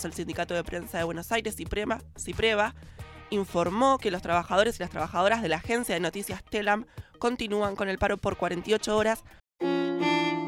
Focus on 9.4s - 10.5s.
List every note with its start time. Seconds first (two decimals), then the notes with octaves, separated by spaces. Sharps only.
9.61 F3 C#4
10.00 E3 D4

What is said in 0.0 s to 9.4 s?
El Sindicato de Prensa de Buenos Aires, Ciprema, Cipreva, informó que los trabajadores y las trabajadoras de la agencia de noticias Telam continúan con el paro por 48 horas